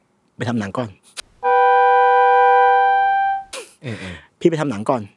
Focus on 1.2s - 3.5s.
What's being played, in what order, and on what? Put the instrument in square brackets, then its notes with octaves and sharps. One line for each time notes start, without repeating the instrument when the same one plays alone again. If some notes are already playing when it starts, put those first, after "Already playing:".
[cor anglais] B4 [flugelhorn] G5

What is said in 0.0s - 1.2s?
ไปทำหนังก่อน